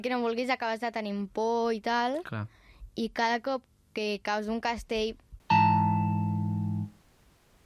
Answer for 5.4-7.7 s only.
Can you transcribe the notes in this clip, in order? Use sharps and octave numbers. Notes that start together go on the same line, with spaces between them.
G#2 E3 A5 A#5